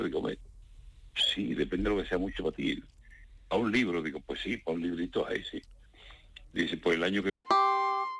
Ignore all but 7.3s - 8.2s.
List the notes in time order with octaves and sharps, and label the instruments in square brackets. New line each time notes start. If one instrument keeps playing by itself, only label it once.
[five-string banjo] G4 [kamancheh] C6